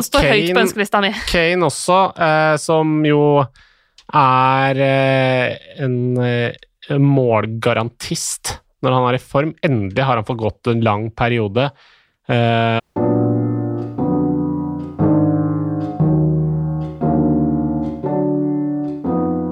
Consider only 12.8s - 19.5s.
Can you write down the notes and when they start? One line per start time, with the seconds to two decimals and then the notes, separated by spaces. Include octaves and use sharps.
12.96 A#2 F#3 B3 D4
13.98 F2 D3 F#3 B3
14.99 G#2 D#3 G#3 D4
16.00 D#2 D#3 F#3
17.01 D#2 D3 F#3 A#3
18.03 D3 F#3 D4
19.04 F2 F3 B3 D#4